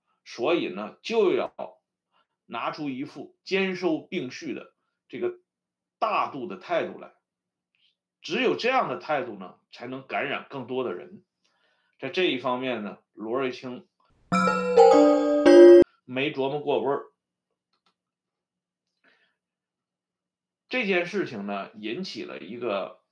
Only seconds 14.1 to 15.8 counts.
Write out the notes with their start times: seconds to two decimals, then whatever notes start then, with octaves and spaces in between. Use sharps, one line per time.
14.32 F#3 E6 F6 D7
14.47 B4
14.77 A#4 C5 G5 G#5
14.91 D4 D5 D#6
15.46 D4 F4 C#5 G6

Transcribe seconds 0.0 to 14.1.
所以呢，就要拿出一副兼收并蓄的这个大度的态度来。只有这样的态度呢，才能感染更多的人。在这一方面呢，罗瑞卿